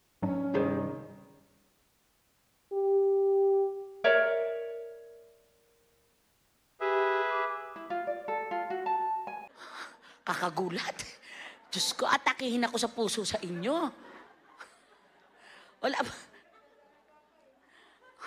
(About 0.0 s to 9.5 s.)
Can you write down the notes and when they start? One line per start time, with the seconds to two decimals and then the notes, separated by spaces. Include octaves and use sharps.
0.22 G#2 F#3 C#4 D4
0.54 C2 G2 D#3 E4 G#4 C5
2.73 G4
4.04 A#4 C#5 D5 E5
6.81 G4 G#4 B4 E5
7.30 D6
7.76 E4
7.90 F4
8.07 D5
8.28 A4
8.51 F4
8.70 F#4
8.86 A5
9.27 G#5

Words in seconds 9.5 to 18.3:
Kakagulat. Diyos ko, atakihin ako sa puso sa inyo. Wala ba?